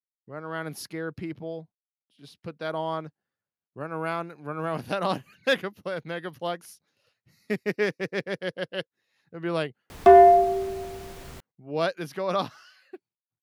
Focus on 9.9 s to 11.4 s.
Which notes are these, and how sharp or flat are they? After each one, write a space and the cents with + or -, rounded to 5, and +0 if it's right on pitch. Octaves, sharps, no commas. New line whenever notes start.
G4 -25 F5 +0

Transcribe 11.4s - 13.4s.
what is going on?